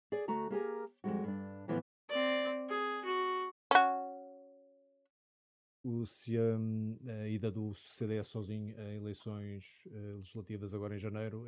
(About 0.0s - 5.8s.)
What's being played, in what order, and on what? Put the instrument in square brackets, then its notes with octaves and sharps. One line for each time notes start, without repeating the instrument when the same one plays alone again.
[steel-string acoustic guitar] G#4 D5
D2 A3 F#4 A#5
A#3 G4 G#4 A#4
F2 A#2 G3 G#3 F#4
G2 D4
D2 A2 E3 F3 B3
[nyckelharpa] C4 D5
G#4
F#4
[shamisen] C#4 F#4